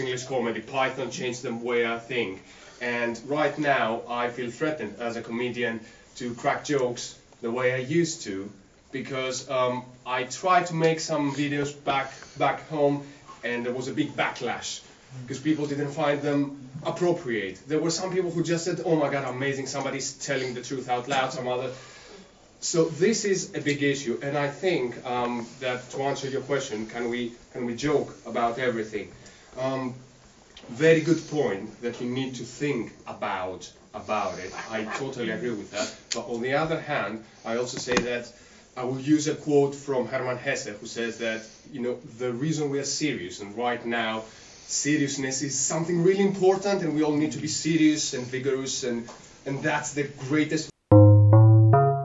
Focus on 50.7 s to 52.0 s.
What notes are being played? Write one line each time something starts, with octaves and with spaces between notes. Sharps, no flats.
G#2
A2
C#3